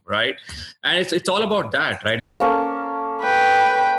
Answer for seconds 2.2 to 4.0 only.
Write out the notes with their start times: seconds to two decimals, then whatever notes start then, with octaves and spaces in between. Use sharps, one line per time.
2.40 A#3 C#4 A4
3.22 B4 G5